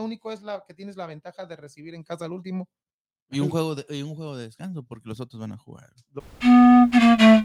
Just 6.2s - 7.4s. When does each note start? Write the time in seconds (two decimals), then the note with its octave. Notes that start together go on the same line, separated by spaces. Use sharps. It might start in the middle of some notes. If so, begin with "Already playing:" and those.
6.42 B3
6.92 B3
7.00 A#3
7.19 A3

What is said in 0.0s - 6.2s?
único es la que tienes la ventaja de recibir en casa al último, Y un juego de, y un juego de descanso, porque los otros van a jugar.